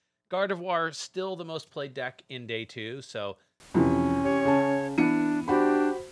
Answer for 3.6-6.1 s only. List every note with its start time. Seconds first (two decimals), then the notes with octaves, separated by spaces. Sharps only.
3.74 F2 C3 E3 C#4
4.24 G4 C#5
4.45 C#3 A5
4.98 E3 B3 D4 E4 C#7 D#7
5.48 D4 F#4 G4 C5 B5